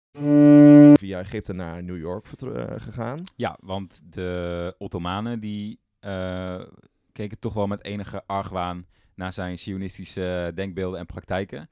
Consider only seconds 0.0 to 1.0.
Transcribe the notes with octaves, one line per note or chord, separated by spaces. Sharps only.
D3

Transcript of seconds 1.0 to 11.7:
via Egypte naar New York eh, gegaan. Ja, want de Ottomanen die eh, keken toch wel met enige argwaan naar zijn sionistische denkbeelden en praktijken.